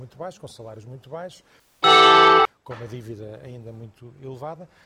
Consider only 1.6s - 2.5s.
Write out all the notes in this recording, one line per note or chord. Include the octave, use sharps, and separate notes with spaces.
E3 G4 A4 F#5 E6